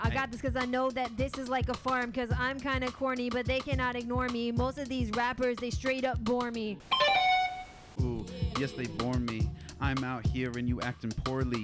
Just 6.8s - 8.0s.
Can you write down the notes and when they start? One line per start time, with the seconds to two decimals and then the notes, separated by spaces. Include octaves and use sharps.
6.93 C6
7.00 D5
7.08 G5
7.16 F#5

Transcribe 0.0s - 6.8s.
I got this because I know that this is like a farm, because I'm kind of corny, but they cannot ignore me. Most of these rappers, they straight up bore me.